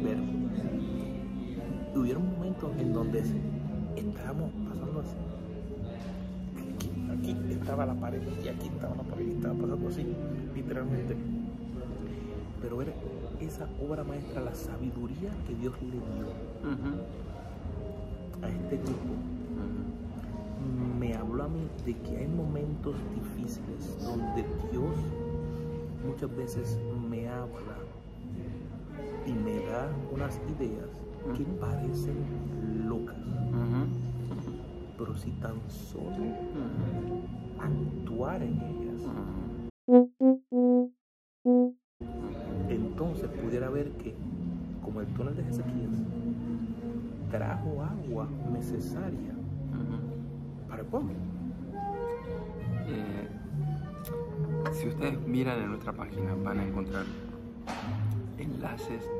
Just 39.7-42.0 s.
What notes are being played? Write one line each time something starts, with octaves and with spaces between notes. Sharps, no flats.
B3
C4
B3
B3